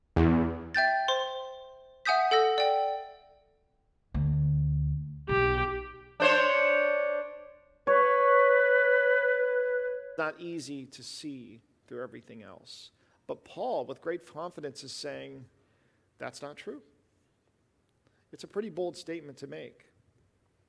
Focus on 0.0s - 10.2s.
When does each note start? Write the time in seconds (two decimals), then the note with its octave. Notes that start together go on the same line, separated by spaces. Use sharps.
0.16 E2
0.74 E5 G5 G6 A6
1.08 C5 C6
2.05 E5 F#5 G#5 D#6 G6 B6
2.31 A4 F#5 E6 A#6
2.58 D5 G5
4.14 D2
5.29 B1 G4
6.20 D4 C5 C#5
7.87 B4 C#5